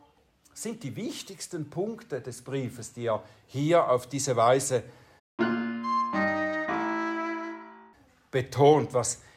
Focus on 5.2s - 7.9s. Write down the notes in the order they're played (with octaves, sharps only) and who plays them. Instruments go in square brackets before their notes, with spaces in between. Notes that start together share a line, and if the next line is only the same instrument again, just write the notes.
[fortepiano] A#2 F4 F#6
[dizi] C6
[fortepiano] G2 [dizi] D#4
[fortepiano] A1 [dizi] E4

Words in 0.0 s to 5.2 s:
Sind die wichtigsten Punkte des Briefes, die er hier auf diese Weise